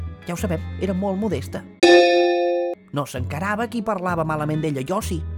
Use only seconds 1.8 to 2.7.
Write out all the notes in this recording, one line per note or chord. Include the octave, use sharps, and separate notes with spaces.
F4 C5 F5 G5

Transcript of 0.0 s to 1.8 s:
ja ho sabem, era molt modesta.